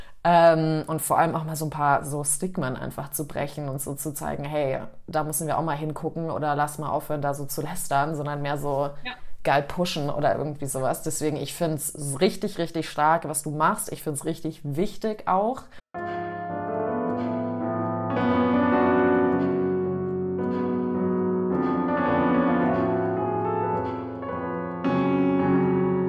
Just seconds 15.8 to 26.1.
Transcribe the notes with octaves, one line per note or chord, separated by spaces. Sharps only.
G#2 F3 F4
G#2 F3 D4
A3
A3
B3
A2 F3
A2 F3
C#4
F#2 F3 B3
C#4
D4
F#2 F3 F#4
F#2 C#3 F#3 F#4
F#2 C#3 F#3
G#2 F#3 B3
G#2 F#3
F2 D3 F3
D4
C#4
F2 D3 F3 B3
C#4
F4
A2 F3 F#4
A2 F3 G#4
A4
B4
F2 F3 C#5
C#5
F2 F3 B4
F2 C#3 F#3 C#4
F2 C#3 F#3 C#4